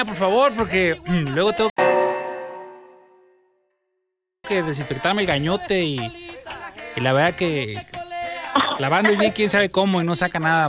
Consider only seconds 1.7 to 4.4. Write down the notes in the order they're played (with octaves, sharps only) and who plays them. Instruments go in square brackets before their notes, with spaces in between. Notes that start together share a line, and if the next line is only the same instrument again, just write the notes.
[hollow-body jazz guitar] F#4 C5 D5 F#5 A5 A#5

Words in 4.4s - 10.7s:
que desinfectarme el gañote. Y, y la verdad que. La banda es bien quién sabe cómo y no saca nada